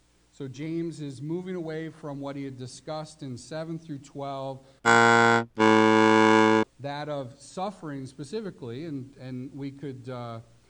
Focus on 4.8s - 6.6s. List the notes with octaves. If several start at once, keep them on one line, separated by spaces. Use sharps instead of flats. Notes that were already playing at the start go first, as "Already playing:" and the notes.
A#2
A2